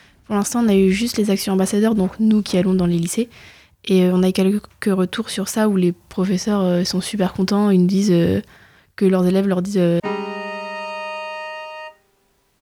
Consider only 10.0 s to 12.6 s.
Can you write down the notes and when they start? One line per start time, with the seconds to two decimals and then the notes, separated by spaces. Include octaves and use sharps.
10.03 G3 G#3 D#5 A#5